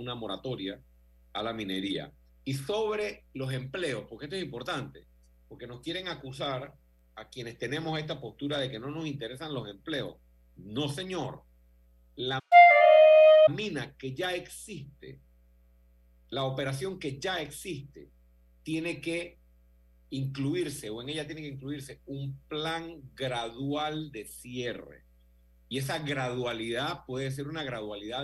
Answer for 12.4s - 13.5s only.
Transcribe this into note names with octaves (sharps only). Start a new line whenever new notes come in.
F5
D5
D#5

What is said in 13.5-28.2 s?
mina que ya existe, la operación que ya existe, tiene que incluirse, o en ella tiene que incluirse, un plan gradual de cierre. Y esa gradualidad puede ser una gradualidad